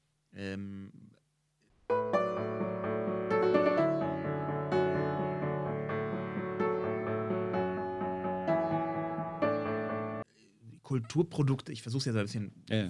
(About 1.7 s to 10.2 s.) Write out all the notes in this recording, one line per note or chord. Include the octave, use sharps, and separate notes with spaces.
A2 B4
F#3 D5
A2
F#3
A2
F#3
F#3 A4
F#4
F#3 D4
D4
D3 E4
F#2
D3
D3
F#2 F#4
D3
F#3
D3
A2
A2
F#3
F#3
F#3 A4
A2
A2
F#3
F#2 F#4
F#2
F#2
F#2
E3 E4
E3
E3
E3
A2 D4
A2
A2